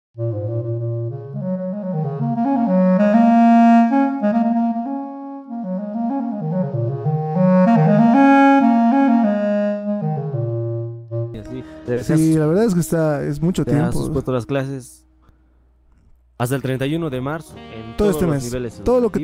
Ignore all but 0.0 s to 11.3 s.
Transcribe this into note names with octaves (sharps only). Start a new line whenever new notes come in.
A#2
G#2
A#2
A#2
A#2
C#3
G#3
F#3
F#3
G#3
F#3
D#3
C#3
A#3
A#3
C#4
A#3
F#3
G#3
A#3
C#4
G#3
A#3
A#3
A#3
A#3
C#4
A#3
F#3
G#3
A#3
C#4
A#3
G#3
D#3
F#3
C#3
A#2
C#3
D#3
F#3
A#3
D#3
G#3
A#3
C#4
A#3
C#4
A#3
G#3
G#3
D#3
C#3
A#2
A#2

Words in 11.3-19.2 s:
noticia, sí. Se- se Sí, la verdad es que está es mucho Se ha tiempo. suspuesto las clases hasta el 31 de marzo en Todo todos este los mes. niveles Todo lo que.